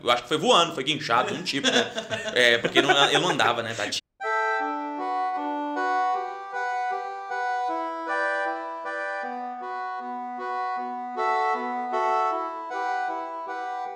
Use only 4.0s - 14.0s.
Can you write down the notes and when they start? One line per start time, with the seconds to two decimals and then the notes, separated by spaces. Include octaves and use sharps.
4.20 A4 E5 G5
4.60 D4
4.98 F#4 B4 F#5
5.36 D4
5.76 F#4 B4 F#5
6.14 G4
6.52 B4 F#5
6.91 G4
7.30 B4 F#5
7.69 E4
8.07 B4 D5 G5
8.45 E4
8.84 B4 D5 G5
9.23 B3
9.61 F#4 B4
10.00 B3
10.38 F#4 B4
10.77 B3
11.16 F#4 A4 E5
11.54 B3
11.92 F#4 A4 E5
12.31 E4
12.70 G4 B4 F#5
13.08 E4
13.47 G4 B4 F#5